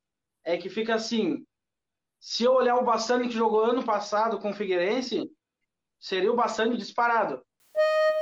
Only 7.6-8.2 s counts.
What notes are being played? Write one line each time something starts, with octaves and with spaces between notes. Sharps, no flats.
D#5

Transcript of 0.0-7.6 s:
é que fica assim. Se eu olhar o Bassani que jogou ano passado com o Figueirense, seria o Bassani disparado.